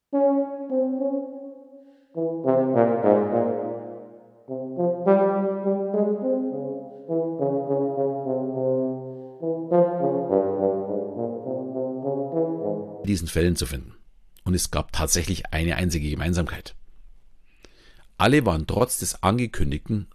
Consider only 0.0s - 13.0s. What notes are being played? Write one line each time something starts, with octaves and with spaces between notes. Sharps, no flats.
C#4
C4
C#4
E3
C3
A#2
G#2
A#2
C3
F3
G3
G3
G#3
C4
C#3
E3
C#3
C#3
C#3
C3
C3
E3
F3
C#3
G2
G2
G#2
A#2
C3
C3
C#3
E3
G#2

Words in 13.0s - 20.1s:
diesen Fällen zu finden. Und es gab tatsächlich eine einzige Gemeinsamkeit. Alle waren trotz des angekündigten